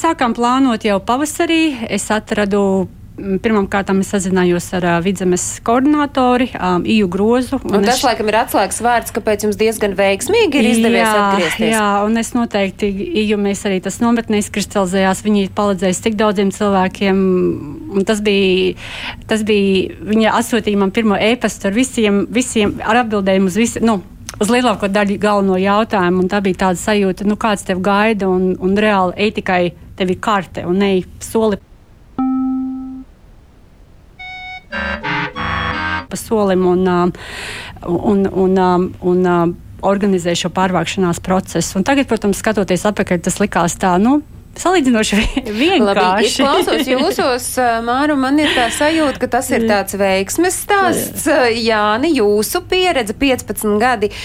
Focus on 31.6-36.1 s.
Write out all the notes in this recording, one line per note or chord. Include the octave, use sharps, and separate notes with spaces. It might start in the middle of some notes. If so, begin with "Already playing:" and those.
C4
F#5
D2 G3 C#5 G6
C#3 E3 F3 D4 D#4
D2 G2 E3 C#6
F2 F#3 D#4 G6